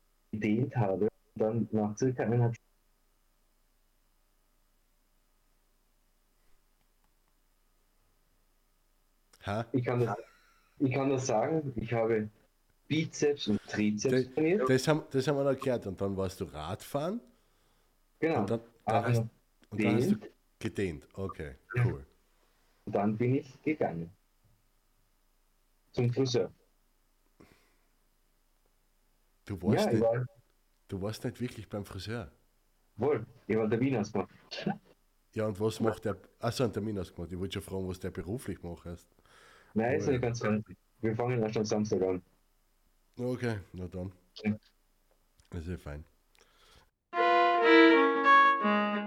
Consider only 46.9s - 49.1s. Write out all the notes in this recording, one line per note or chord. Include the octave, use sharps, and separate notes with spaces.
F4 B4
E4 A#4
C#4
C#5
G#3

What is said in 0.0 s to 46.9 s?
gedehnt habe. Und dann nach circa eineinhalb Ha? Ich kann das, ich kann das sagen, ich habe Bizeps und Trizeps Das, trainiert. das, haben, das haben wir noch gehört. Und dann warst du Radfahren Genau. und dann, dann, hast, und dann hast du dehnt. gedehnt. Okay, cool. Und dann bin ich gegangen. Zum Friseur. Du warst, Ja, ich nicht, war du warst nicht wirklich beim Friseur. wohl. Ich war der Wiener. Ja, und was macht der? Achso, einen Termin ausgemacht. Ich wollte schon fragen, was der beruflich macht. Nein, ist nicht ganz fertig. Wir fangen erst am Samstag an. Okay, na dann. Das ist ja fein.